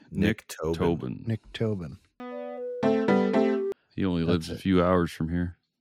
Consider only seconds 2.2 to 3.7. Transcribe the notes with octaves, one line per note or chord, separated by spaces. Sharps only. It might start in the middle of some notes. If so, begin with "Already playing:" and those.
Already playing: B3
D5
B4
A3 C4 A4
G3 B3
A3 C4 G4